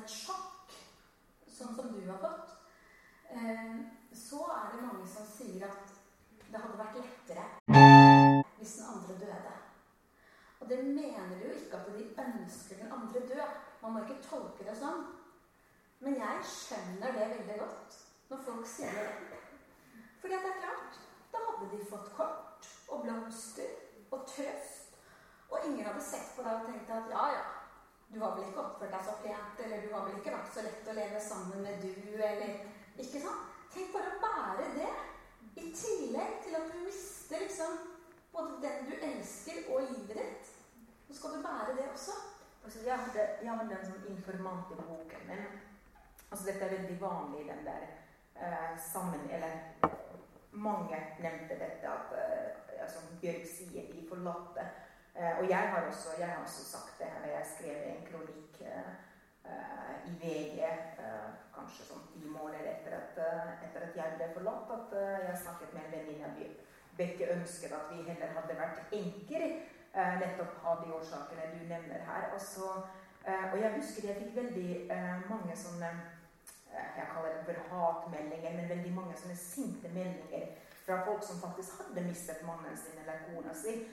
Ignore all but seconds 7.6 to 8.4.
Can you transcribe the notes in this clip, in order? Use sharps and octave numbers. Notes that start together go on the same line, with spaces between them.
C#3 A5